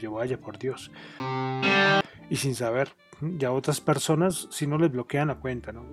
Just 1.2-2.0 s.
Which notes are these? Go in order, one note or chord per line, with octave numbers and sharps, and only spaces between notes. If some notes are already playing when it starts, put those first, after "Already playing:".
Already playing: C3
D3 G3
D#3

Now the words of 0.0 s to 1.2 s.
Yo, vaya por Dios.